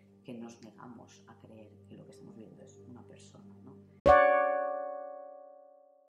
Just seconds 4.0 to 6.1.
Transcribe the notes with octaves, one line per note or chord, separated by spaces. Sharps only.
C#5 D5 F#5